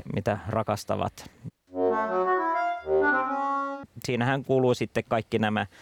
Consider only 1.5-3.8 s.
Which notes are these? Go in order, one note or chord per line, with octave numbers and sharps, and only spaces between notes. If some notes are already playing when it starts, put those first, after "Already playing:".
F#2
A3
F#3
F#4
E4
F5
D#2
D4
C4
C#4